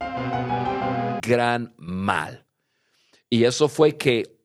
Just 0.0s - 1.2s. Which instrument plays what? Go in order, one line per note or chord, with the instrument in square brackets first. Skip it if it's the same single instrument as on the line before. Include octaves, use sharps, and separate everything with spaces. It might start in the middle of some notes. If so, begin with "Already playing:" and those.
[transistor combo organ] C4 [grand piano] F5
[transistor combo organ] B2 [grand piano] F5
[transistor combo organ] B2 [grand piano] F#5
[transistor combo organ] G3 [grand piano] G#5
[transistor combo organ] C4 [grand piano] G5
[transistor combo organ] B2 [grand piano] F5
[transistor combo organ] G#3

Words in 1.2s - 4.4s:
gran mal. Y eso fue que